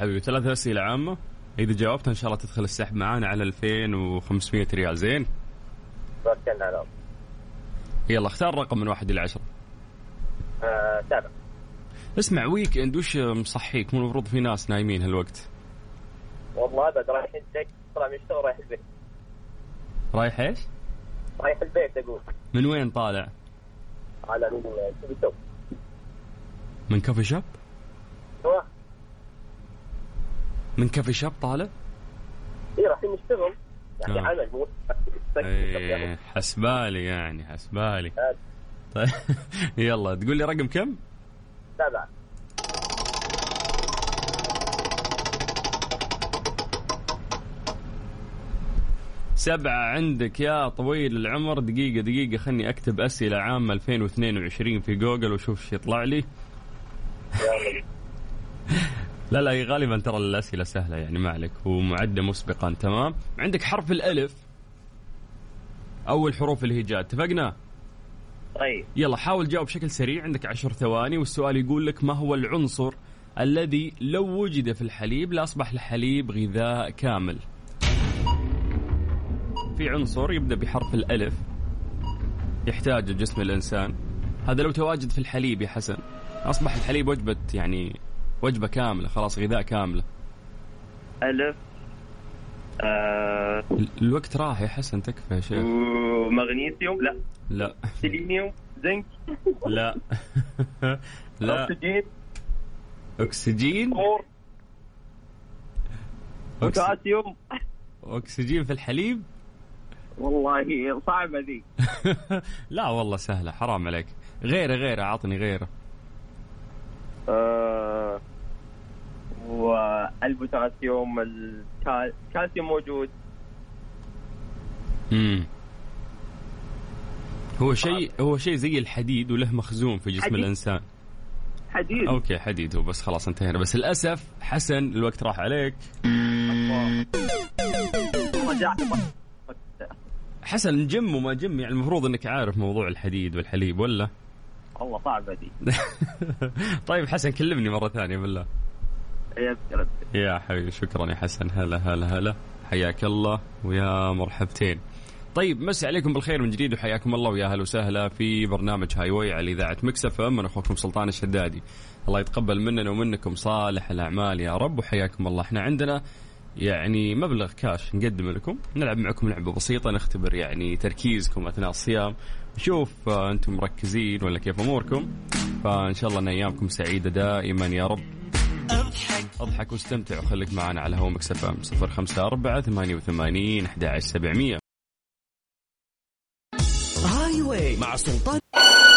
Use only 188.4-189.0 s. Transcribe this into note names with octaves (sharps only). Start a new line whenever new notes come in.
F#6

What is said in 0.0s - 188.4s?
حبيبي ثلاث أسئلة عامة. إذا جاوبت إن شاء الله تدخل السحب معانا على 2500 ريال. زين؟ توكلنا على الله يلا اختار رقم من واحد إلى عشرة. آه، اسمع weekend وش مصحيك؟ مو المفروض في ناس نايمين هالوقت. والله أبد رايحين تك طلع من الشغل رايح البيت. رايح إيش؟ رايح البيت أقول من وين طالع؟ على من شو بتسوي؟ من coffee shop؟ أيوه من coffee shop طالع؟ اي رايحين نشتغل يعني آه. عمل مو إيه حسبالي يعني حسبالي طيب يلا تقول لي رقم كم؟ سبعة سبعة عندك يا طويل العمر. دقيقة دقيقة خلني أكتب أسئلة عامة 2022 في جوجل وشوف إيش يطلع لي. لا لا غالبا ترى الأسئلة سهلة يعني ما عليك ومعدة مسبقا تمام؟ عندك حرف الألف أول حروف الهجاء اتفقنا؟ طيب. يلا حاول جاوب بشكل سريع عندك عشر ثواني والسؤال يقول لك ما هو العنصر الذي لو وجد في الحليب لأصبح الحليب غذاء كامل؟ في عنصر يبدأ بحرف الألف يحتاجه جسم الإنسان. هذا لو تواجد في الحليب يا حسن. أصبح الحليب وجبة يعني وجبة كاملة خلاص غذاء كاملة. ألف آه ال- الوقت راح يا حسن تكفى يا شيخ. مغنيسيوم لا. لا. سيلينيوم؟ زنك؟ لا. لا. كور أكس- بوتاسيوم؟ أكسجين في الحليب؟ والله صعبة ذي لا والله سهلة حرام عليك. غيرة غيرة عطني غيرة. آه والبوتاسيوم الكال- الكالسيوم موجود. امم هو شيء هو شيء زي الحديد وله مخزون في جسم حديد؟ الإنسان. حديد. okay حديد هو بس خلاص انتهينا. بس للأسف حسن الوقت راح عليك. حسن جم وما جم يعني المفروض إنك عارف موضوع الحديد والحليب ولا؟ والله صعبة ذي طيب حسن كلمني مرة ثانية بالله. يا حبيبي شكرا يا حسن. هلا هلا هلا. حياك الله ويا مرحبتين. طيب مسي عليكم بالخير من جديد وحياكم الله ويا أهلا وسهلا في برنامج Highway على إذاعة Mix FM. أنا أخوكم سلطان الشدادي. الله يتقبل مننا ومنكم صالح الأعمال يا رب وحياكم الله. إحنا عندنا يعني مبلغ كاش نقدم لكم نلعب معكم لعبة بسيطة نختبر يعني تركيزكم أثناء الصيام نشوف آه، أنتم مركزين ولا كيف أموركم. فإن شاء الله إن أيامكم سعيدة دائما يا رب. أضحك. واستمتع وخليك معنا على هو Mix FM 054 88 11700 Highway مع سلطان